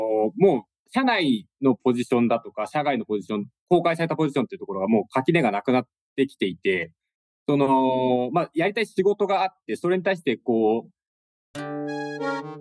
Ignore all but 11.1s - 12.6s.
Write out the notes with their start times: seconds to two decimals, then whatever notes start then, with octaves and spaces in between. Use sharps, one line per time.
11.55 D3 G4
11.87 G#5
12.20 C#4 A#4
12.40 D#3